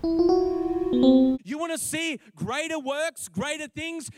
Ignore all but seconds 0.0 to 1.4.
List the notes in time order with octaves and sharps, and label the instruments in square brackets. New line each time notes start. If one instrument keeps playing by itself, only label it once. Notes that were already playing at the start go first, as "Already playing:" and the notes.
[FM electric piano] E4
F4
F#4
B3
C4